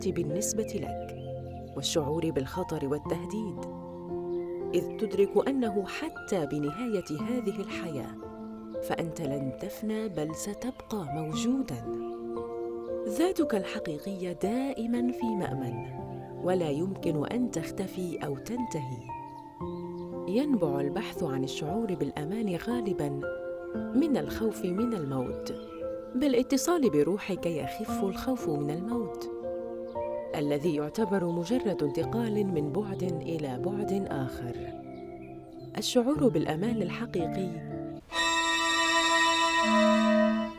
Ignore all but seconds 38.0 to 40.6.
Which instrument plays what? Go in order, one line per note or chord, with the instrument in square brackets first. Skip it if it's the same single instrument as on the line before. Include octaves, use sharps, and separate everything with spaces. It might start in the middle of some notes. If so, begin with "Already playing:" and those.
[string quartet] E4 [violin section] D6 E6 A#6
[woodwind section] A3 D#5